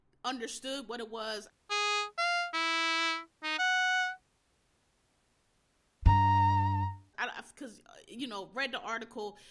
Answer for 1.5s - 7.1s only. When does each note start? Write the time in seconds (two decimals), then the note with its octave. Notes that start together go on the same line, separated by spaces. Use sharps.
1.70 G#4
2.18 F5
2.54 E4
3.43 D#4
3.59 F#5
6.06 G2 A#5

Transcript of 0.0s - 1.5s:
understood what it was.